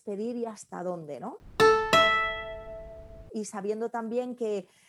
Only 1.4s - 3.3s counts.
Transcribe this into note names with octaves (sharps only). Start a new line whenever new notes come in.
A4
E5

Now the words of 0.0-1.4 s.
pedir y hasta dónde, ¿no?